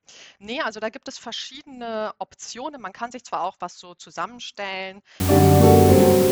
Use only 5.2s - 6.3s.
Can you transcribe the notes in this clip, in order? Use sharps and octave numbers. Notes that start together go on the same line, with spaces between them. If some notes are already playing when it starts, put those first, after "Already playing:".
Already playing: F#2
D3 G3 D4 G4 D5
A#3 F#4 A4
G2 C3 F#3 C4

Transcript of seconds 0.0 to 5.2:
Nee, also da gibt es verschiedene Optionen. Man kann sich zwar auch was so zusammenstellen,